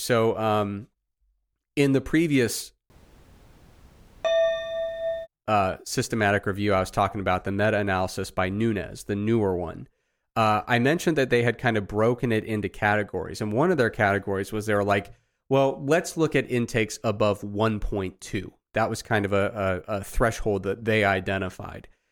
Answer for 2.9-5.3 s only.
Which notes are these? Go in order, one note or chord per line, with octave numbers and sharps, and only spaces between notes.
E5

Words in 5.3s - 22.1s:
uh, systematic review, I was talking about the meta analysis by Nunes, the newer one. Uh, I mentioned that they had kind of broken it into categories. And one of their categories was they were like, well, let's look at intakes above 1.2. That was kind of a, a, a threshold that they identified.